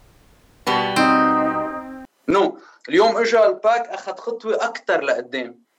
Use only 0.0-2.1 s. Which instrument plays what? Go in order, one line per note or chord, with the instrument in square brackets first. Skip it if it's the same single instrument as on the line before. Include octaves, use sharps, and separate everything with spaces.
[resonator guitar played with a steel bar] B2 G3 B3
[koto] C4 [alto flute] D#4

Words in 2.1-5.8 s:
no no. اليوم اجى ال PAC اخذ خطوه أكثر لقدام